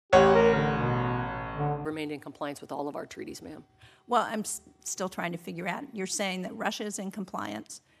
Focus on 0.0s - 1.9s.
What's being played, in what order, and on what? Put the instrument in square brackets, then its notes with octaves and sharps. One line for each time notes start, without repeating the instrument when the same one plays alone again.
[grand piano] A1 C#5 F#5 [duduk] G4
[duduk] A#4
D3
B2
D3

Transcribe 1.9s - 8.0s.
remained in compliance with all of our treaties, ma'am. Well, I'm s- still trying to figure out, you're saying that Russia is in compliance